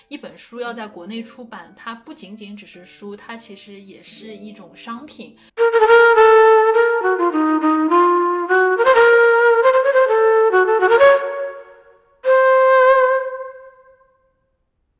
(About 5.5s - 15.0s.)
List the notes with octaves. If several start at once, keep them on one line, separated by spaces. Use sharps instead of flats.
A#4
A#4
A4
A#4
A4
A#4
F#4
F4
D#4
D#4
F4
F#4
A#4
C5
A#4
C5
C5
C#5
C5
A4
F#4
A4
F#4
A#4
C#5
C5